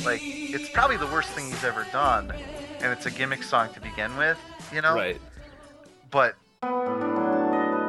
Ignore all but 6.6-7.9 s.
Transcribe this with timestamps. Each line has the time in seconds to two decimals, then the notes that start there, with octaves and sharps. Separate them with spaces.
6.62 B3
6.86 A2
7.01 D4
7.16 F#3
7.32 A5
7.53 D#5
7.72 B4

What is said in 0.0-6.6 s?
Like it's probably the worst thing he's ever done, and it's a gimmick song to begin with. You know, Right. but